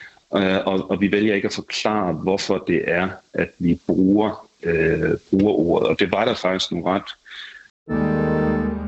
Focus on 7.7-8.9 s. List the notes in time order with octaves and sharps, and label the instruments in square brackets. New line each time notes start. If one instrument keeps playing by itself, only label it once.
[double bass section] D#2 G3 G#3 [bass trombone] D#3 [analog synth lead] A#3 [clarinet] A4